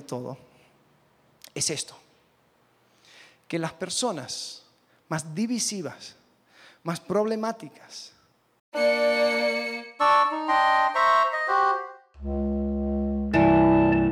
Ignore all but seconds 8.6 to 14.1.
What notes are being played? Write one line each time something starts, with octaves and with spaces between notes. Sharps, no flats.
A#3 D4 D5 C#7
D4 D5 C#6 E6
D#4
D4 D#5 G5 C6
C5 E5 A#5 C#6
D#5
F#4 G4 C5
C#2
C2 G2 C3 E3 D5 A5